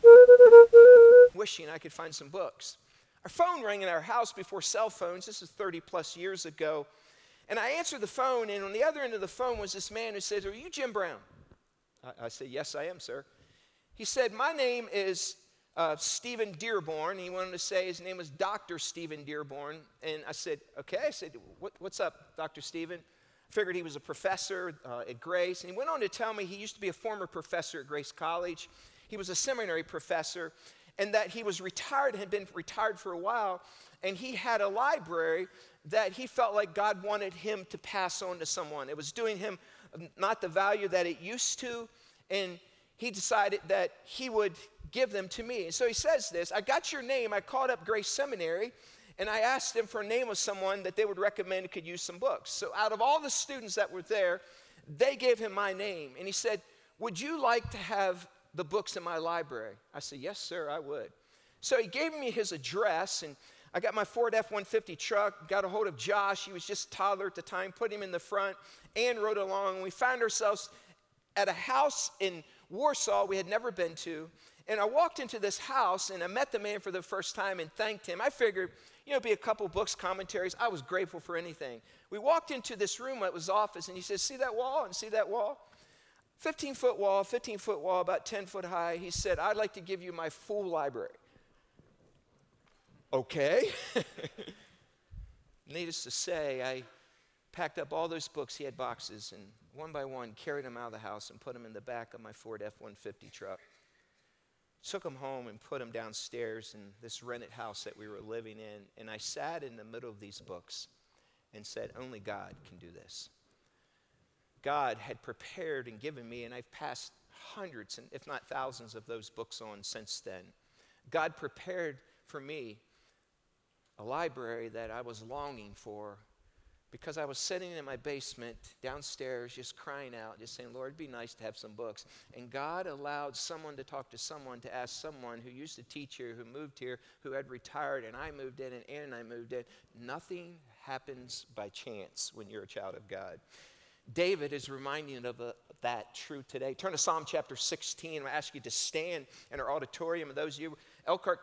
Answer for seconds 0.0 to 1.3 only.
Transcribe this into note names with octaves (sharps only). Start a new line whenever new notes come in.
A#4
B4
B4
B4
A4
A#4
A#4
B4
A#4
B4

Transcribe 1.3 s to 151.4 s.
wishing I could find some books. Our phone rang in our house before cell phones. This is 30 plus years ago. And I answered the phone, and on the other end of the phone was this man who says, Are you Jim Brown? I, I said, Yes, I am, sir. He said, My name is uh, Stephen Dearborn. He wanted to say his name was Dr. Stephen Dearborn. And I said, Okay. I said, what, What's up, Dr. Stephen? Figured he was a professor uh, at Grace. And he went on to tell me he used to be a former professor at Grace College. He was a seminary professor and that he was retired, had been retired for a while, and he had a library that he felt like God wanted him to pass on to someone. It was doing him not the value that it used to, and he decided that he would give them to me. So he says this I got your name, I called up Grace Seminary, and I asked them for a name of someone that they would recommend could use some books. So out of all the students that were there, they gave him my name, and he said, Would you like to have the books in my library? I said, Yes, sir, I would. So he gave me his address, and I got my Ford F 150 truck, got a hold of Josh. He was just toddler at the time, put him in the front, and rode along. And We found ourselves at a house in Warsaw we had never been to. And I walked into this house and I met the man for the first time and thanked him. I figured, you know, it'd be a couple books, commentaries. I was grateful for anything. We walked into this room, it was office, and he says, See that wall and see that wall? 15 foot wall, 15 foot wall, about 10 foot high. He said, I'd like to give you my full library. Okay. Needless to say, I packed up all those books. He had boxes, and one by one carried them out of the house and put them in the back of my Ford F 150 truck. Took them home and put them downstairs in this rented house that we were living in. And I sat in the middle of these books and said, Only God can do this. God had prepared and given me, and I've passed hundreds, and if not thousands, of those books on since then. God prepared for me a library that I was longing for because I was sitting in my basement downstairs just crying out, just saying, Lord, it'd be nice to have some books. And God allowed someone to talk to someone to ask someone who used to teach here, who moved here, who had retired, and I moved in, and Ann and I moved in. Nothing happens by chance when you're a child of God. David is reminding of a, that truth today. Turn to Psalm chapter 16. I ask you to stand in our auditorium. And those of you, Elkhart